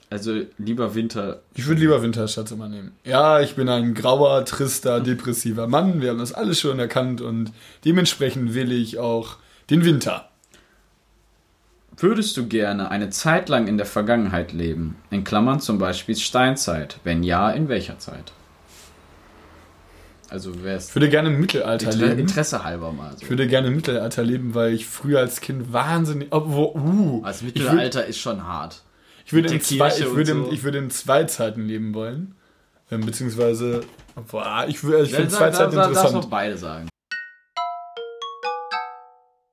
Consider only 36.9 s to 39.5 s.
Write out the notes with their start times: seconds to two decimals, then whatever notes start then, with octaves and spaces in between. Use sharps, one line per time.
37.11 F#6 A#6 E7 F#7
37.57 F5 B5 E6
37.97 A#4
38.22 C#6
38.43 B4 G#5 D6
38.71 F#5 A5 D#6 E6 G6 G#6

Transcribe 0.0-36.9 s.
Also lieber Winter. Ich würde lieber Winterschatz immer nehmen. Ja, ich bin ein grauer, trister, depressiver Mann. Wir haben das alles schon erkannt und dementsprechend will ich auch den Winter. Würdest du gerne eine Zeit lang in der Vergangenheit leben? In Klammern zum Beispiel Steinzeit. Wenn ja, in welcher Zeit? Also wäre es Ich würde gerne im Mittelalter Inter leben. Interesse halber mal so. Ich würde gerne im Mittelalter leben, weil ich früher als Kind wahnsinnig. Obwohl, uh, Also Mittelalter ist schon hart. ich würde, in zwei, ich, würde, so. ich würde in zwei Zeiten leben wollen. Ähm, beziehungsweise, boah, ich, ich finde zwei Zeiten interessant. auch beide sagen.